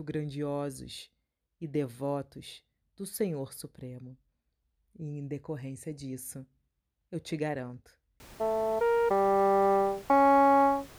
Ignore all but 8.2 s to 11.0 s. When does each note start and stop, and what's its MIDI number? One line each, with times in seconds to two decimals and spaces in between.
8.40 8.77 57
8.81 9.08 70
9.11 9.97 55
10.10 10.78 61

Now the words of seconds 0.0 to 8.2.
grandiosos e devotos do Senhor Supremo. E em decorrência disso, eu te garanto,